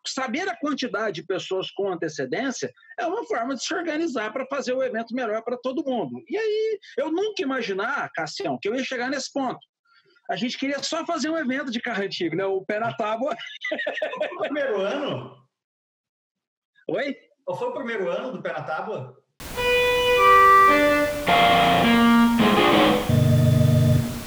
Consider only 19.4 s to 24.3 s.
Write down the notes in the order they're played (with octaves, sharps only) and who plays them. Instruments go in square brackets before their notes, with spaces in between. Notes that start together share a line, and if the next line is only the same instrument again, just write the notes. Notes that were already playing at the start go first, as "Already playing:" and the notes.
[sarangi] B4
[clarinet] G4
[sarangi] D4
[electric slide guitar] F2 A#4 D5 F5 A5
A#3
G#2 G#3 A3
D4 F4 G#4
G#3 D4 D#4 B4 C#5
[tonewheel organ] G2 B2 D3 A#3 D#5 A6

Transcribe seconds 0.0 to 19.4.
saber a quantidade de pessoas com antecedência é uma forma de se organizar para fazer o evento melhor para todo mundo. E aí, eu nunca imaginar, Cassião, que eu ia chegar nesse ponto. A gente queria só fazer um evento de carro antigo, né? O pé na tábua. o primeiro ano? Oi? Qual foi o primeiro ano do Pé na Tábua?